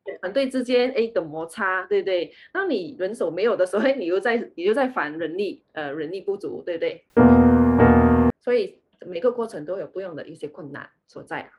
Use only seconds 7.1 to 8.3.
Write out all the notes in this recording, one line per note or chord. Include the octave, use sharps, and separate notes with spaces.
E2 B2 A#3
E2 B2 A#3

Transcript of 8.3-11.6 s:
所以。每个过程都有不一样的一些困难所在。